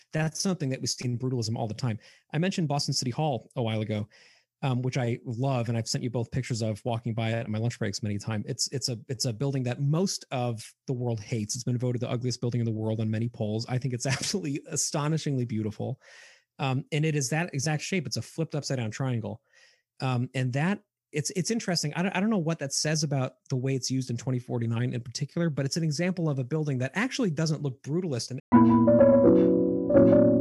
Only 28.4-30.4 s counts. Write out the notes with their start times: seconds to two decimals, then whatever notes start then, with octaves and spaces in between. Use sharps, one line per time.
28.52 A#2 A#3 E4 B5
28.69 B5
28.87 D5
28.99 C#5
29.12 C#5
29.23 F#3 C#4 E4 B4
29.89 D5
29.94 A#2 F#3 C#4 E4 C#5
30.12 D5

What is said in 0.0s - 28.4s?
That's something that we see in brutalism all the time. I mentioned boston city hall a while ago um, which I love, and I've sent you both pictures of walking by it at my lunch breaks many times. It's it's a it's a building that most of the world hates. It's been voted the ugliest building in the world on many polls. I think it's absolutely astonishingly beautiful, um, and it is that exact shape. It's a flipped upside down triangle, um, and that it's it's interesting. I don't, I don't know what that says about the way it's used in 2049 in particular, but it's an example of a building that actually doesn't look brutalist in